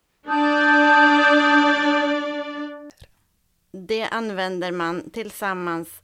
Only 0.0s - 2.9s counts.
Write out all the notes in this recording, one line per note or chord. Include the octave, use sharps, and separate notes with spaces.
D4 D5 A5 D#6 G6